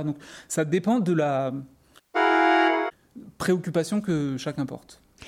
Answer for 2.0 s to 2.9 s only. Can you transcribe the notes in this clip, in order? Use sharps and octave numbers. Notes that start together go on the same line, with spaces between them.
E4 F#4 G#4 A#4 F5 F#5